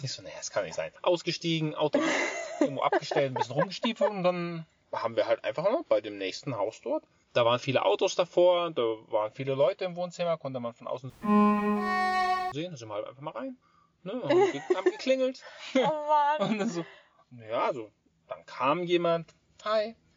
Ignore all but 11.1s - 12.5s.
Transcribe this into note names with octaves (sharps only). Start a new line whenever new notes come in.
G#3
F#4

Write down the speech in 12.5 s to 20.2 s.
sehen. Da sind wir halt einfach mal rein. Ne, haben, ge haben geklingelt. Oh Mann. Und dann so, ja, also, dann kam jemand. Hi,